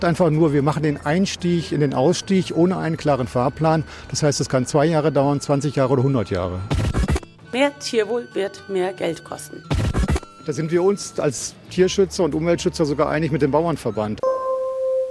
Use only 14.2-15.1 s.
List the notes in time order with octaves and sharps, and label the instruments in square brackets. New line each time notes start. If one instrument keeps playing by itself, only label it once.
[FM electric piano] C5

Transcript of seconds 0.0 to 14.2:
einfach nur, wir machen den Einstieg in den Ausstieg ohne einen klaren Fahrplan. Das heißt, es kann zwei Jahre dauern, 20 Jahre oder 100 Jahre. Mehr Tierwohl wird mehr Geld kosten. Da sind wir uns als Tierschützer und Umweltschützer sogar einig mit dem Bauernverband.